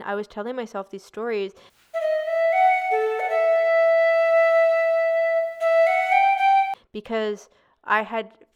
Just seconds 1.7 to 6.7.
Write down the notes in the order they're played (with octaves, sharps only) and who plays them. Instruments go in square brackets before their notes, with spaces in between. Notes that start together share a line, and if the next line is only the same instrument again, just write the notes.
[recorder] E5
D#5
E5
F#5
A4
F#5
E5
E5
F#5
G5
G5